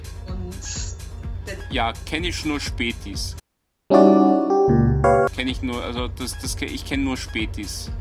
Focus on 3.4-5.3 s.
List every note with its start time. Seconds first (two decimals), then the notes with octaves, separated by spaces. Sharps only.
3.90 G3 C#4 D#4 E4 F#4 D5
4.50 G4
4.68 C#2 A#2
5.04 G4 B4 C#5 F5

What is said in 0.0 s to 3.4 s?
Und Ja, kenne ich nur Spätis.